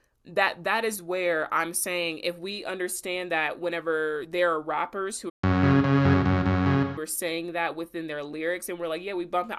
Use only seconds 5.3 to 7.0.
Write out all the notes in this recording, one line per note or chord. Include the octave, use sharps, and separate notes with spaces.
F#2
C#3
C#3
F#2
F#2
F#2
C#3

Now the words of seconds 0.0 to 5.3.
that that is where I'm saying if we understand that whenever there are rappers who